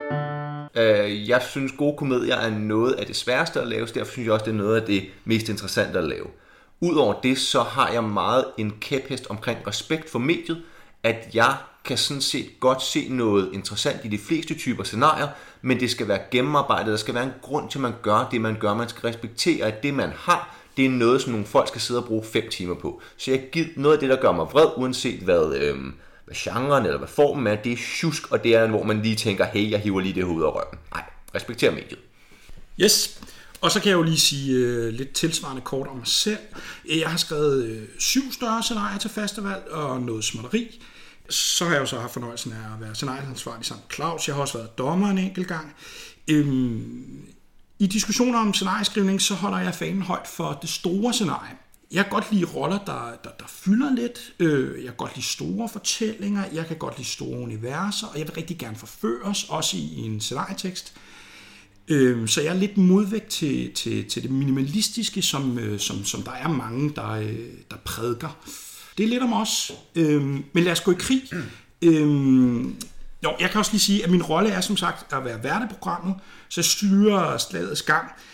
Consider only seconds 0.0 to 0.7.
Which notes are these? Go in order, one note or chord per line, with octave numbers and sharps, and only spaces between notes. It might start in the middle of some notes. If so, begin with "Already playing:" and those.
Already playing: D4 A4
D3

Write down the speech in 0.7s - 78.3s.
Øh, jeg synes, gode komedier er noget af det sværeste at lave, så derfor synes jeg også, det er noget af det mest interessante at lave. Udover det, så har jeg meget en kæphest omkring respekt for mediet, at jeg kan sådan set godt se noget interessant i de fleste typer scenarier, men det skal være gennemarbejdet, der skal være en grund til, at man gør det, man gør. Man skal respektere, at det, man har, det er noget, som nogle folk skal sidde og bruge 5 timer på. Så jeg giver noget af det, der gør mig vred, uanset hvad, øhm, hvad genren eller hvad formen er, det er tjusk, og det er, hvor man lige tænker, hey, jeg hiver lige det hoved af røven. Nej, respekter mediet. Yes, og så kan jeg jo lige sige øh, lidt tilsvarende kort om mig selv. Jeg har skrevet øh, syv større scenarier til festival og noget småtteri. Så har jeg jo så haft fornøjelsen af at være scenarieansvarlig sammen med Claus. Jeg har også været dommer en enkelt gang. Øhm, I diskussioner om scenarieskrivning, så holder jeg fanen højt for det store scenarie. Jeg kan godt lide roller, der, der, der fylder lidt. Øh, jeg kan godt lide store fortællinger. Jeg kan godt lide store universer. Og jeg vil rigtig gerne forføres, også i en scenarietekst. Øh, så jeg er lidt modvægt til, til, til det minimalistiske, som, øh, som, som der er mange, der, øh, der prædiker. Det er lidt om os. Øh, men lad os gå i krig. Mm. Øh, jo, jeg kan også lige sige, at min rolle er som sagt at være værteprogrammet, så jeg styrer slagets gang.